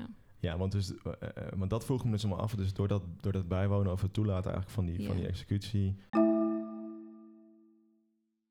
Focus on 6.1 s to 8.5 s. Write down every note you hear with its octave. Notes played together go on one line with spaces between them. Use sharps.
A3 E4 E5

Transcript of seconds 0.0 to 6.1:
ja. Ja, want, dus, want dat vroeg me dus allemaal af. Dus door dat, door dat bijwonen of het toelaten eigenlijk van die, van die executie...